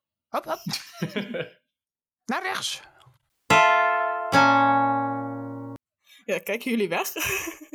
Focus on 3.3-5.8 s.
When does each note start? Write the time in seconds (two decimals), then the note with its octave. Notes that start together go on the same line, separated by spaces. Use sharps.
3.50 F4 A4 E5
4.32 A#2 C#4 G#5 A5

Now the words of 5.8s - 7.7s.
Ja, kijken jullie weg?